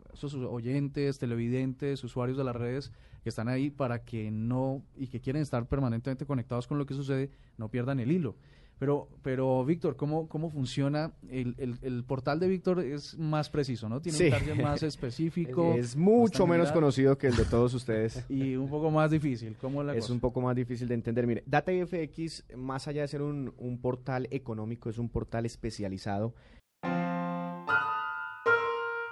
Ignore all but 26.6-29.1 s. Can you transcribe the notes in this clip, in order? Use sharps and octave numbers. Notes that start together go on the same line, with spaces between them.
F3 C4
A5 B5 D#6 F6 F#6
A#4 C6 E6 F6